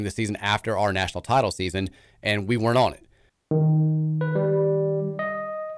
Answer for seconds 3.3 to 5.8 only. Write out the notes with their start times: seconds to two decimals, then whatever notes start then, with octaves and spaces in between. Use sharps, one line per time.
3.51 D#3
4.21 B4
4.35 G3
5.19 D#5